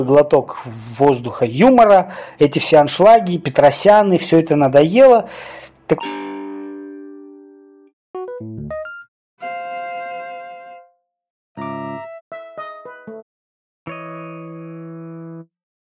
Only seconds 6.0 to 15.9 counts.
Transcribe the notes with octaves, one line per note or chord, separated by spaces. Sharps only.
D4 G4 A#5
F#4
B4
A2
D2
D#5
F6
C5 F5
C#2 G#2 E5 A#5 D6
E5
D#5
B4
A3
E3 C#5 D#5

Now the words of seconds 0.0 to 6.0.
глоток воздуха юмора, эти все аншлаги, Петросяны, все это надоело. Так